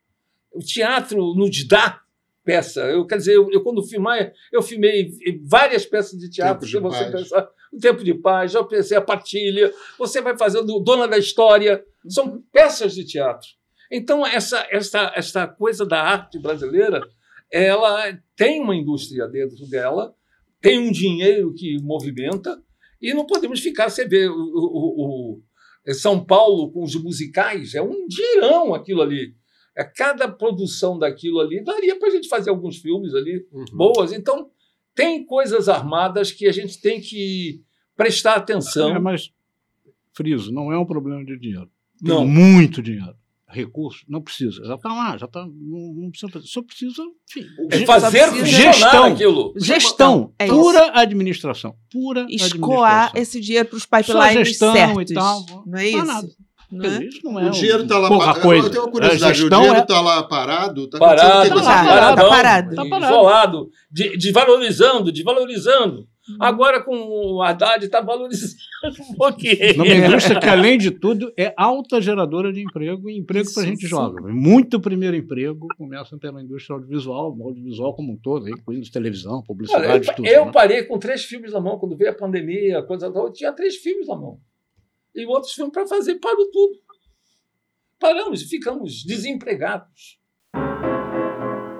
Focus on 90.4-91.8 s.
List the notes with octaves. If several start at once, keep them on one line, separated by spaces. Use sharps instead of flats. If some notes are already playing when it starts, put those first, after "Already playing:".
D2 C3 D#3 G#3 C#4
B2 G#3 C4 E4
B2 G#3 C4 E4
B2 G#3 C4 E4